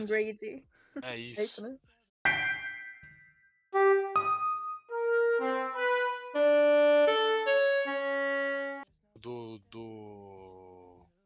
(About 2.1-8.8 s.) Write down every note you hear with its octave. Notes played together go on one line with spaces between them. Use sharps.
G6 B6 C7 D7
G4
D#6
A#4
C4
B4
D4
A4
C#5
C#4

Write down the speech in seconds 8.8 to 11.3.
Do. Do.